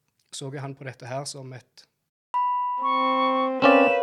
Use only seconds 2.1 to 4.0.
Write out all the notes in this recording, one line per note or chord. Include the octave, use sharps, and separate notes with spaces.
B5
C4 C#6
C4 C#4 A#4 B4 C#5 D5 F5 E7